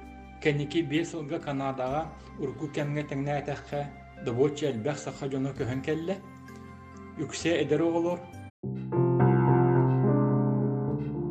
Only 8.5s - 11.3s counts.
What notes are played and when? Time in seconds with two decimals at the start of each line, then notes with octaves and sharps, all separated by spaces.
8.63 C2
8.92 C3 F3
9.20 C2
9.47 C3 F3
9.75 C3
10.03 G#3 D4
10.31 C3
10.59 G#3 D4
10.87 D2
11.14 F3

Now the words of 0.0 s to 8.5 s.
Кенники бес ылга Канадаға урку кемге теңнә әтәхә добоча әлбәх саха жоно көһөн келле. Үксе эдер оголор,